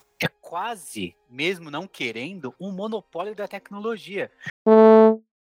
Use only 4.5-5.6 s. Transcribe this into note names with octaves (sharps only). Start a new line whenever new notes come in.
A3